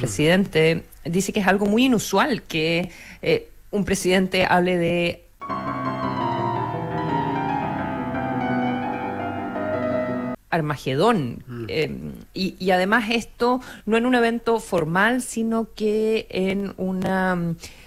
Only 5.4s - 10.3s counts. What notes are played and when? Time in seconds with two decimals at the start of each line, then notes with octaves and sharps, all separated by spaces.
5.41 C#6
5.49 C2 C6
5.67 C2 C#6
5.85 C2 C6
6.03 C2 B5
6.16 B5
6.20 A#2 A#5
6.32 B5
6.38 A#2 A#5
6.55 D#2 A5
6.73 E3
6.91 D#2
6.98 B5
7.08 C#3 A#5
7.22 A5
7.27 D#2
7.35 G5
7.43 D#2
7.49 G#5
7.62 C2
7.78 C2
7.97 B2
8.14 C2 G5
8.32 B2
8.41 F#5
8.49 B2
8.62 F#5
8.67 G2 G5
8.82 G2 G#5
8.93 G5
9.03 G2
9.19 G2 F5
9.38 G2
9.55 G2 D#5
9.73 B2 E5
9.82 D#5
9.90 C2 E5
10.08 B2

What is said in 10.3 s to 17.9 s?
Armagedón. Mm. Em, y, además esto no en un evento formal, sino que en una